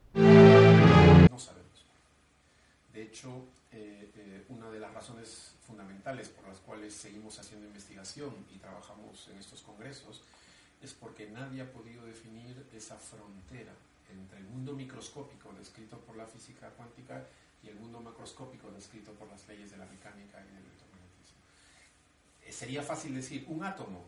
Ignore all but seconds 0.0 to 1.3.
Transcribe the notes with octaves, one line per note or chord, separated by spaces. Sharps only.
A2 E3 G4
F2 D3 G#4